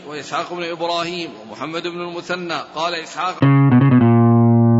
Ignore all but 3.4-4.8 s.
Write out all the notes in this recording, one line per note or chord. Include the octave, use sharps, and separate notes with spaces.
C#3
B2
C#3
B2
A#2